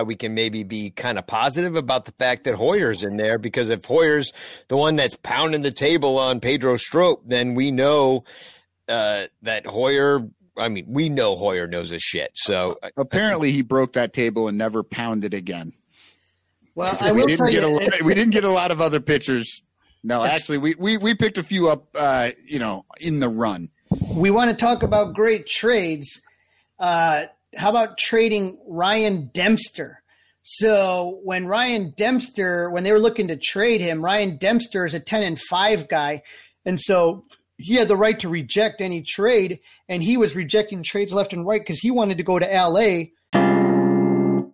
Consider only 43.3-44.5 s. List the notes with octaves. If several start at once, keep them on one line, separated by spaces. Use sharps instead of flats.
C3 G3 G#3 C#4 F4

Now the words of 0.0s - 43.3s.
we can maybe be kind of positive about the fact that Hoyer's in there. Because if Hoyer's the one that's pounding the table on Pedro Strop, then we know uh, that Hoyer. I mean, we know Hoyer knows his shit. So Apparently, he broke that table and never pounded again. Well, I we will didn't get you, a lot, we didn't get a lot of other pitchers. No, actually, we, we we picked a few up. Uh, you know, in the run. we want to talk about great trades. Uh, how about trading Ryan Dempster? So when Ryan Dempster, when they were looking to trade him, Ryan Dempster is a 10 and 5 guy. And so he had the right to reject any trade. And he was rejecting trades left and right because he wanted to go to LA